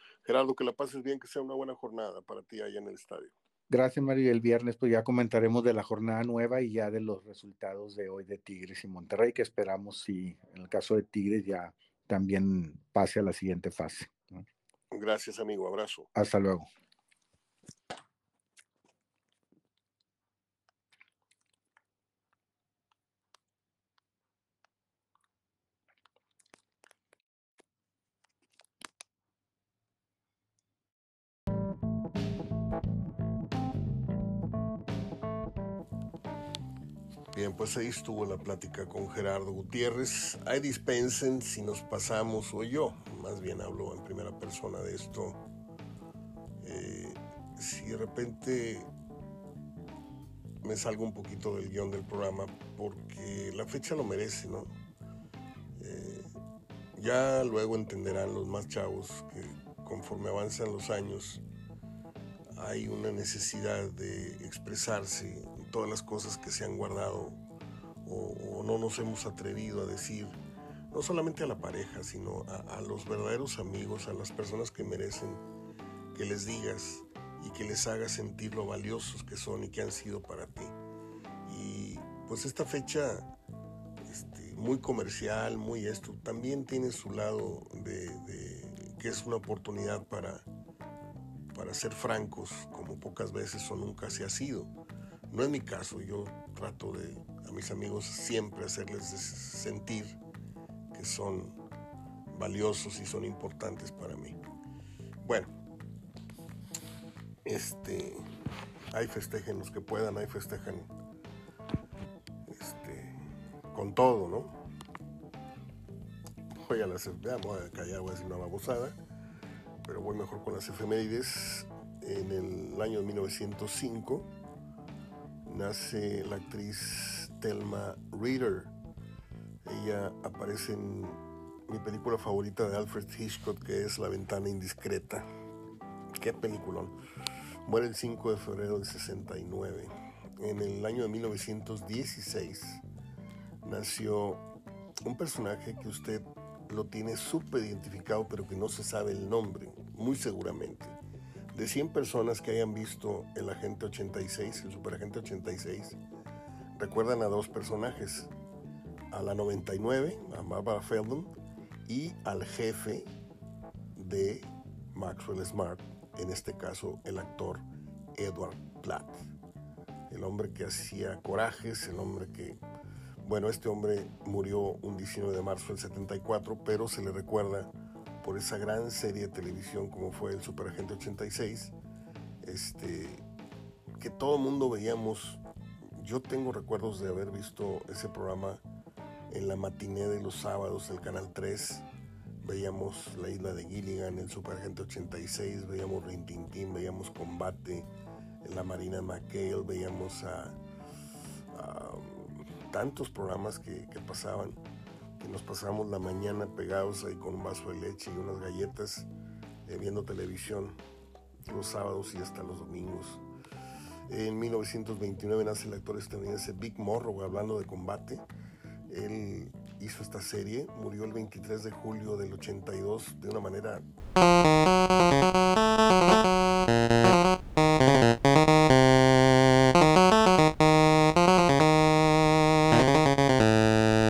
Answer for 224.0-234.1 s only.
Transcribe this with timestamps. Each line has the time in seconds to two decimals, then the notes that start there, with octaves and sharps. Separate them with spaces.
224.16 F#3
224.22 F3
224.44 D#3
224.66 F#3
224.89 F#3
225.00 F3
225.11 C#3
225.22 F#3
225.33 F#3
225.56 A3
225.79 A3
225.90 F#3
226.01 F3
226.08 F#3
226.12 A3
226.24 F#3
226.68 A#2
226.90 A#2
227.04 F#3
227.13 F3
227.23 F#3
227.57 D#3
227.80 C3
227.87 C#3
227.94 C3
228.02 A#2
228.25 C#3
228.36 D#3
228.47 D#3
228.70 C3
229.75 F3
229.81 D#3
229.96 F#3
230.12 A3
230.26 F#3
230.38 D#3
230.59 D#3
231.16 F3
231.28 F#3
231.38 F3
231.49 C#3
231.60 D#3
232.72 A#2
232.79 C3
232.88 C#3
232.95 D#3
233.06 C#3
233.17 C#3
233.29 C3
233.40 A2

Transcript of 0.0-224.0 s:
Gerardo, que la pases bien, que sea una buena jornada para ti allá en el estadio. Gracias, Mario. El viernes pues ya comentaremos de la jornada nueva y ya de los resultados de hoy de Tigres y Monterrey, que esperamos si en el caso de Tigres ya también pase a la siguiente fase. ¿no? Gracias, amigo. Abrazo. Hasta luego. Bien, pues ahí estuvo la plática con Gerardo Gutiérrez. Ahí dispensen si nos pasamos o yo, más bien hablo en primera persona de esto. Eh, si de repente me salgo un poquito del guion del programa, porque la fecha lo merece, ¿no? Eh, ya luego entenderán los más chavos que conforme avanzan los años, hay una necesidad de expresarse todas las cosas que se han guardado o, no nos hemos atrevido a decir, no solamente a la pareja, sino a, los verdaderos amigos, a las personas que merecen que les digas y que les hagas sentir lo valiosos que son y que han sido para ti. Y pues esta fecha este, muy comercial, muy esto, también tiene su lado de que es una oportunidad para para ser francos, como pocas veces o nunca se ha sido. No es mi caso, yo trato de a mis amigos siempre hacerles sentir que son valiosos y son importantes para mí. Bueno, este, ahí festejen los que puedan, ahí festejan este, con todo, ¿no? Voy a, ya voy a callar, voy a decir una babosada pero voy mejor con las efemérides. en el año 1905 nace la actriz Thelma Reader. Ella aparece en mi película favorita de Alfred Hitchcock, que es La ventana indiscreta. Qué peliculón. Muere el 5 de febrero del 69. En el año de 1916 nació un personaje que usted lo tiene súper identificado, pero que no se sabe el nombre, muy seguramente. De 100 personas que hayan visto el agente 86, el superagente 86, recuerdan a dos personajes, a la 99, a Barbara Feldman, y al jefe de Maxwell Smart, en este caso el actor Edward Platt, el hombre que hacía corajes, el hombre que bueno, este hombre murió un 19 de marzo del 74, pero se le recuerda por esa gran serie de televisión como fue el Superagente 86, este, que todo el mundo veíamos. Yo tengo recuerdos de haber visto ese programa en la matiné de los sábados del Canal 3. Veíamos La Isla de Gilligan, el Superagente 86, veíamos Rintintín, veíamos Combate la Marina McHale, veíamos a tantos programas que, pasaban, que nos pasábamos la mañana pegados ahí con un vaso de leche y unas galletas, eh, viendo televisión los sábados y hasta los domingos. En 1929 nace el actor estadounidense Big Morrow, hablando de combate. Él hizo esta serie, murió el 23 de julio del 82 de una manera